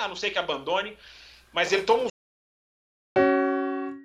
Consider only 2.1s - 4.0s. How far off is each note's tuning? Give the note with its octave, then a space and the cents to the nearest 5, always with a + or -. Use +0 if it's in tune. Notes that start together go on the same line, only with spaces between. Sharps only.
C#4 +0 F#4 +30